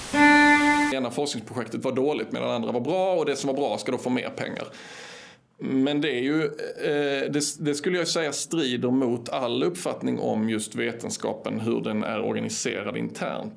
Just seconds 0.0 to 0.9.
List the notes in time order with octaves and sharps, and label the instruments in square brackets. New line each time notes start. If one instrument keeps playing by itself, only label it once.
[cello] D4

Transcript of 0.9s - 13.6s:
ena forskningsprojektet var dåligt medan det andra var bra och det som var bra ska då få mer pengar. Men det är ju, eh, det, det, skulle jag säga strider mot all uppfattning om just vetenskapen, hur den är organiserad internt.